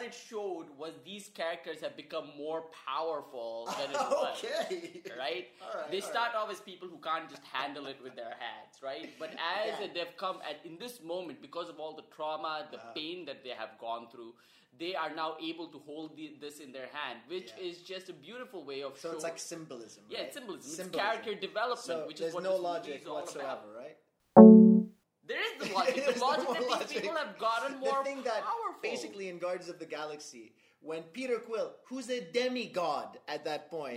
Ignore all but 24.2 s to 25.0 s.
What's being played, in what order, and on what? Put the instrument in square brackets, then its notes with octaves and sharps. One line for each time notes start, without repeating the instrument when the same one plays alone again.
[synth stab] F#3 A3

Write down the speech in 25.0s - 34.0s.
There is the logic. The logic that these logic. people have gotten more the thing that powerful. basically in Guardians of the Galaxy, when Peter Quill, who's a demigod at that point,